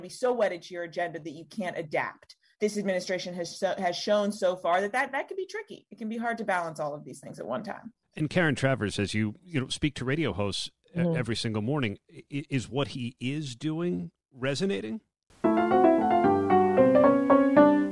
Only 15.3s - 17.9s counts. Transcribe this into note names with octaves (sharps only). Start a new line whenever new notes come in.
A3 E4 E5
F4 F5
C4 F#4 F#5
E4 E5
A3 F#5
F4 F5
G2 G4 G5
G3 F#4 F#5
B2 C4 C5
D5
B3 C#4 C#5
C4 C#4 C#5
G3 D4 D5